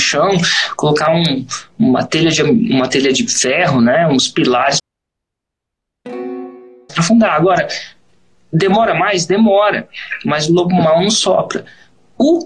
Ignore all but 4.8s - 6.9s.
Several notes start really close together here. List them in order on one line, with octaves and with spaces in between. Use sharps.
B3 C4 F#4